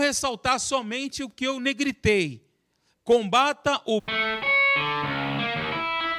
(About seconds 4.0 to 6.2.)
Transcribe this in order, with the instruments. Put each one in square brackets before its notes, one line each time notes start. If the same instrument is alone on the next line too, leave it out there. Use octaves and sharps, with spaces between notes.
[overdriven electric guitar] A3
C#5
D3
C#2
A#3
D#2
E4
E4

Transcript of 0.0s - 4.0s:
ressaltar somente o que eu negritei. Combata o